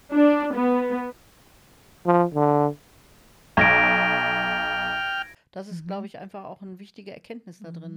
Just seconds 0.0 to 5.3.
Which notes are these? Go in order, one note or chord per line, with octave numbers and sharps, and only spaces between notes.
D4
B3
F3
D3
B1 G5 F6 G#6 A#6 D7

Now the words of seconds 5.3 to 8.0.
das ist, glaube ich, einfach auch eine wichtige Erkenntnis da drin.